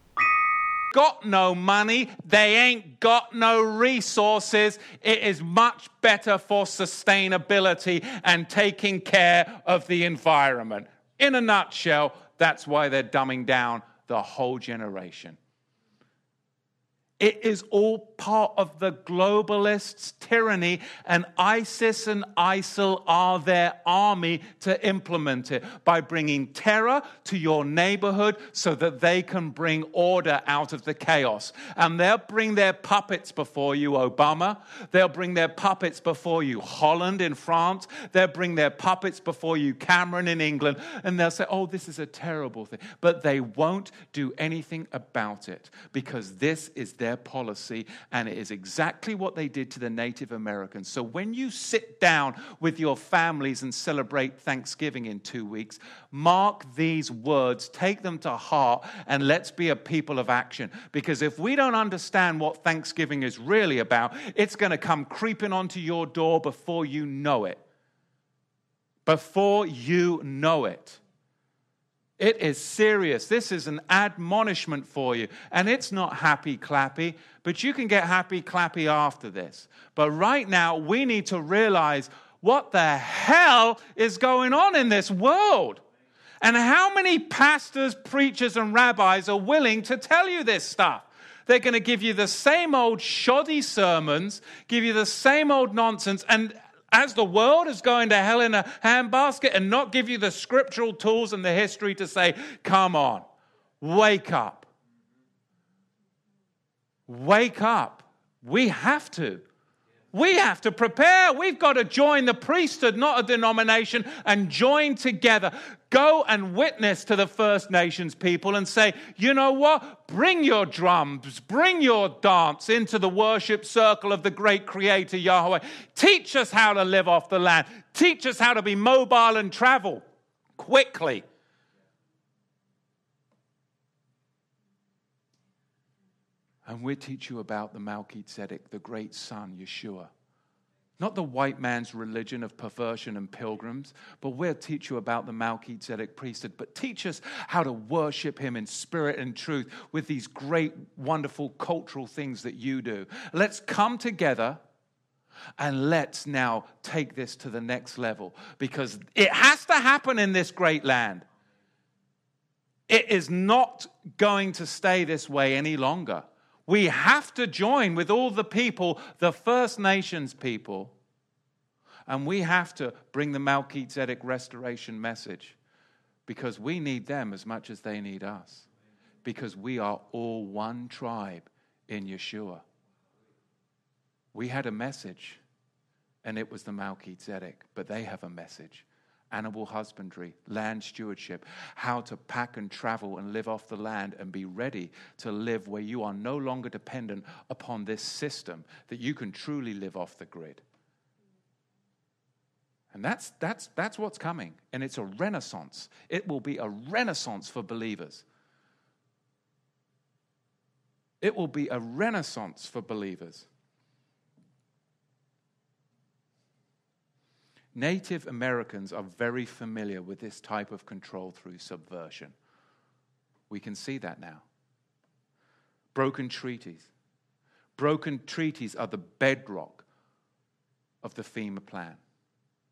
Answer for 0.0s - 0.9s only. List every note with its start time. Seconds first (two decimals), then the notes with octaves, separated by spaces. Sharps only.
0.17 D6 D#6 A#6 B6 C#7 D#7